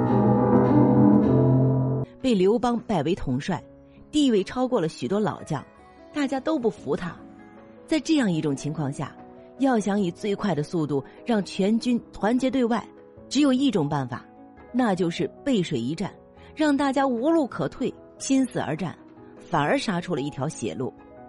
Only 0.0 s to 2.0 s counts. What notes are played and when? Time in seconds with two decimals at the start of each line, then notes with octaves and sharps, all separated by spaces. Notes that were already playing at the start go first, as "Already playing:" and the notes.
Already playing: B1
0.09 B2 G#3 C4 G4
0.23 B1
0.37 B2 G#3 C4 G4
0.52 C2
0.67 B2 G#3 D4
0.81 C2
0.96 B2 G#3 D4
1.10 F1
1.25 F2 C3